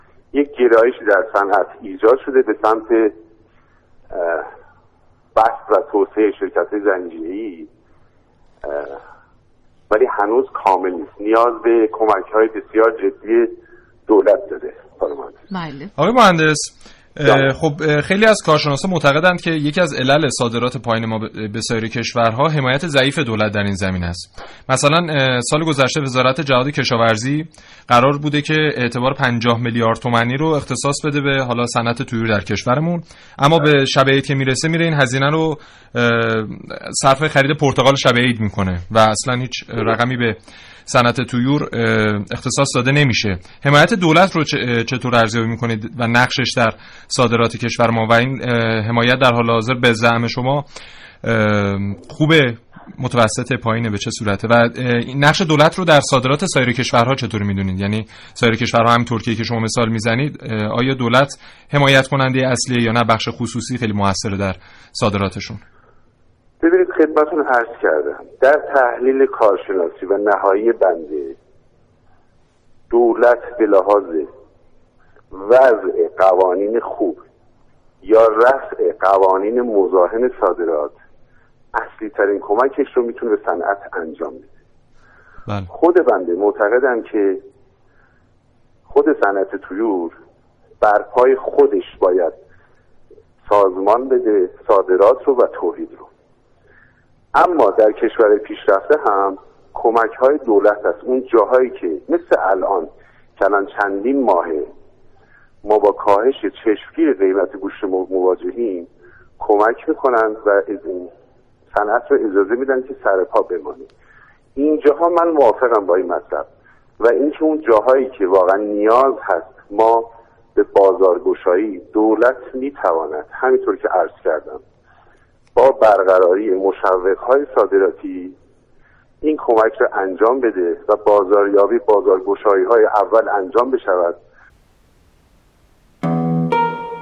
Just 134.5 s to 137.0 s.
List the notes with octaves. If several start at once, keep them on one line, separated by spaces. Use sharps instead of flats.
E2
A#4